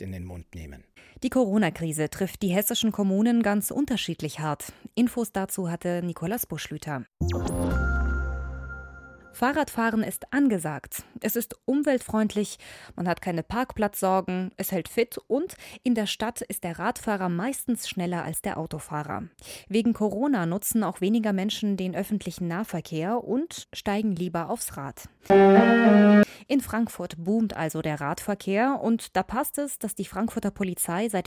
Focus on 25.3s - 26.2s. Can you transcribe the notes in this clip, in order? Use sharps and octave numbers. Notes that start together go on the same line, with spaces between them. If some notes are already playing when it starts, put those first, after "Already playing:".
Already playing: G3
A#3
G#3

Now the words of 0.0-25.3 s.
in den Mund nehmen. Die Corona-Krise trifft die hessischen Kommunen ganz unterschiedlich hart. Infos dazu hatte Nikolas Buschlüter. Fahrradfahren ist angesagt. Es ist umweltfreundlich, man hat keine Parkplatzsorgen, es hält fit und in der Stadt ist der Radfahrer meistens schneller als der Autofahrer. Wegen Corona nutzen auch weniger Menschen den öffentlichen Nahverkehr und steigen lieber aufs Rad.